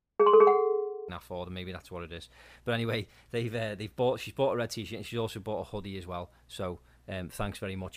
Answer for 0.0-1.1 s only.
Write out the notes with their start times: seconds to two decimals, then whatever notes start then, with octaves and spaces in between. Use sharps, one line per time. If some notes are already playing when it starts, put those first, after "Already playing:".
0.20 G#4
0.26 C6
0.33 A4
0.40 G#4
0.47 F#5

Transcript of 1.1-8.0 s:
that for them. Maybe that's what it is. But anyway, they've uh, they've bought. She's bought a red t-shirt and she's also bought a hoodie as well. So um, thanks very much